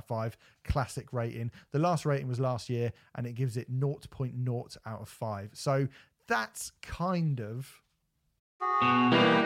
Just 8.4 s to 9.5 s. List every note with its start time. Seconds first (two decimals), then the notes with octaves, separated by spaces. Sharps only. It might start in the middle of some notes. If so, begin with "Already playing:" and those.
8.61 F#4 G#4
8.82 B2
9.12 E3 G3 A#3 D#4 G4 B4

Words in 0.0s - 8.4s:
5 classic rating. The last rating was last year, and it gives it 0.0 out of 5. So that's kind of